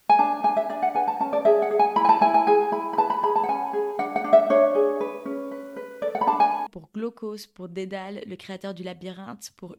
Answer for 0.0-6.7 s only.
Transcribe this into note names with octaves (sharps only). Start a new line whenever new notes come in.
G#5
D4 A5
D4 G#5
E5
D4 D5
F#5
B4 G#5
A5
C#4 A5
D5
G#4 E5
F#5
G#4
G#5
E4 B5
G#5
A5
E4 G#5
G#5
G#4 G#5
E4 B5
B5
B4 A5
B5
G#4 B5
A5
F#5
C#4 G#5
G#4
D4 F#5
F#5
D4
E5
D4 C#5
G#4
B4
C#4
B4
B4
A4 D5
F#5
B5
D4 A5
G#5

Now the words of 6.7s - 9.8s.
pour Glaucos, pour Dédale, le créateur du labyrinthe, pour